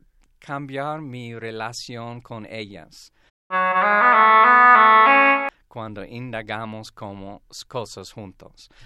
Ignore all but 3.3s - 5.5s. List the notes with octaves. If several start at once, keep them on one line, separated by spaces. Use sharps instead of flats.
F#3
F#3
G#3
B3
A3
B3
A3
C#4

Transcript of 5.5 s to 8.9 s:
cuando indagamos como cosas juntos.